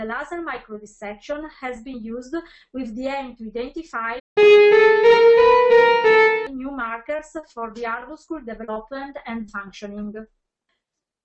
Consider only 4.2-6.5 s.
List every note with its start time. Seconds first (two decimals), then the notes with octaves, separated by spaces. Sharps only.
4.38 G#4
4.72 A4
5.04 A#4
5.38 B4
5.71 A#4
6.05 A4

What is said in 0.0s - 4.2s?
the laser microdissection has been used with the aim to identify